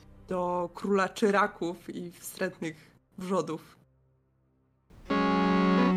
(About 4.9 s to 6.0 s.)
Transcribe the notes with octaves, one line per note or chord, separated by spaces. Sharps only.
F#3 G#3 C#4
B3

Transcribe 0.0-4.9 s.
do króla czyraków i wstrętnych wrzodów.